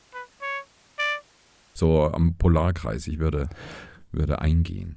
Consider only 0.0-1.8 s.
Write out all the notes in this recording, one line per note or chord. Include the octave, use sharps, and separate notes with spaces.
B4
C#5
D5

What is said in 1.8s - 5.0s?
so am Polarkreis, ich würde, würde eingehen.